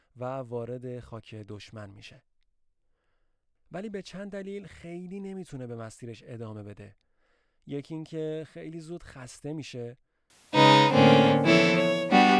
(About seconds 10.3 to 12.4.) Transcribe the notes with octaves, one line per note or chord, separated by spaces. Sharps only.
C#3 G#3 D#4 B4
A2 D3 A#3 C4 C#4
E3 F3 B3 E4 A4 C#5
C#5
G3 B3 D4 F#4 G4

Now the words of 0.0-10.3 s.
و وارد خاک دشمن میشه. ولی به چند دلیل خیلی نمی‌تونه به مسیرش ادامه بده. یکی اینکه خیلی زود خسته میشه،